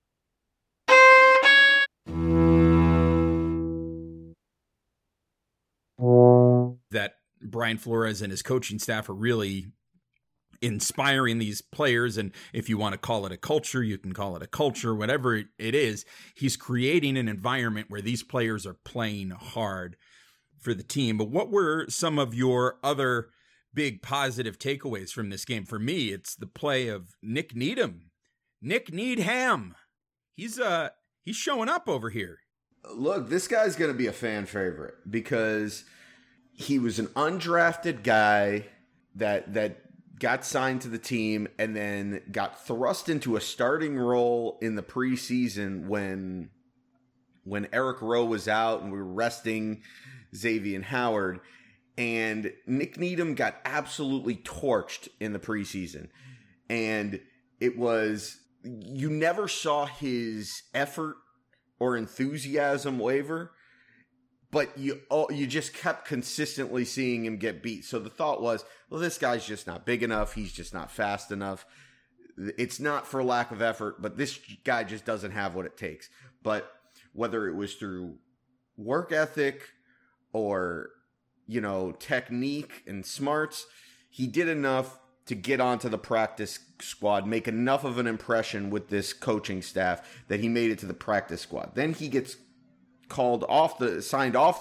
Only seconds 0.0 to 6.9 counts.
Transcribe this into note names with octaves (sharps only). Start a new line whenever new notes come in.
C5
C#5
E2 E3
B2